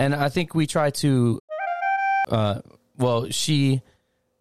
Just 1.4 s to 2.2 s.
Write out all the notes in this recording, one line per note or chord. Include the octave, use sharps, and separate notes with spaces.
D#5
G5
F5
G5
G5